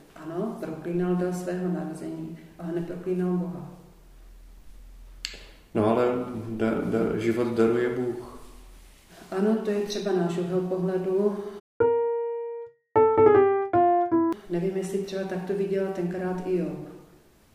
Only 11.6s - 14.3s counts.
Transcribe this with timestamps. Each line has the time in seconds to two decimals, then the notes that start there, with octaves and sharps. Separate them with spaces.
11.80 A#4
12.96 A4
13.18 A4
13.26 G#4
13.35 G4
13.73 F4
14.12 E4